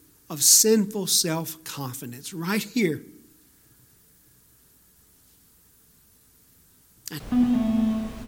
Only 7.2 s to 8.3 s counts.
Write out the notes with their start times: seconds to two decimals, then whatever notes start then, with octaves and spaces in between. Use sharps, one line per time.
7.32 B3
7.43 B3
7.55 A3